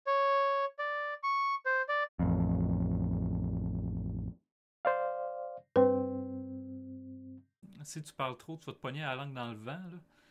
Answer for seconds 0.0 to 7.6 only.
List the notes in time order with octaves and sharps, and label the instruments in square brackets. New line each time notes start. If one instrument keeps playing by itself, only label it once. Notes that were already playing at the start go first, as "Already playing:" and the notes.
[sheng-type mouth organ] C#5
D5
C#6
C5
D5
[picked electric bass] A1 F2
[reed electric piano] C5 D5 F5
[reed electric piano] G2 C4 [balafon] B4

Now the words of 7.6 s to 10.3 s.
si tu parles trop tu vas te pogner la langue dans le vent là?